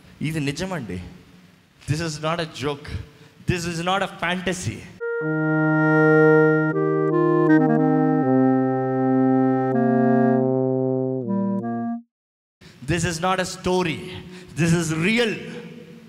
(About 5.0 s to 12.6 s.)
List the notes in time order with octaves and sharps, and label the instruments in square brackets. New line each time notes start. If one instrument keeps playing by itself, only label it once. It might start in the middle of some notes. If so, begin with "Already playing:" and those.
Already playing: [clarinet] A#4
[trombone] D#3
[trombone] D#3 [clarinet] G4
[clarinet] F4
D#4
C4
A#3
C4
[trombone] C3
[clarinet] A#3
[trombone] A#2 [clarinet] G3
[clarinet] A#3